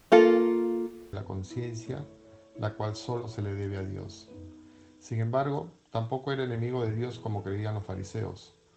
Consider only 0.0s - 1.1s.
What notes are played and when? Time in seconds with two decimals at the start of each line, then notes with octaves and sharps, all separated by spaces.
0.12 A#3 F4 A4